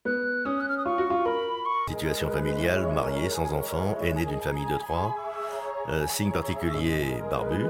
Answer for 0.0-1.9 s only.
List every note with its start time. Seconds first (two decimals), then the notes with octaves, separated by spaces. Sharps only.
0.05 B3 F#6
0.45 C#4 D#6
0.61 F#6
0.69 F6
0.78 D#6
0.85 F4 C#6
0.98 F#4
1.10 F4
1.26 A#4 B5
1.65 C#6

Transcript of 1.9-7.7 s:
Situation familiale, marié, sans enfant, aîné d'une famille de trois. Euh, signe particulier, barbu.